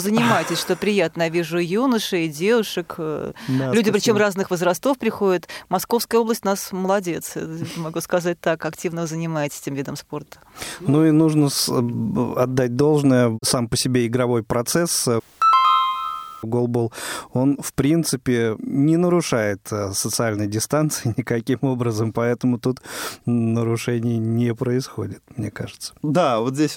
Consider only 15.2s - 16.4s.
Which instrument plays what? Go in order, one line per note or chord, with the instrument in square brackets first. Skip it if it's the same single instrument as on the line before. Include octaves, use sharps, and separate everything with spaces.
[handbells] E6
C6
D#6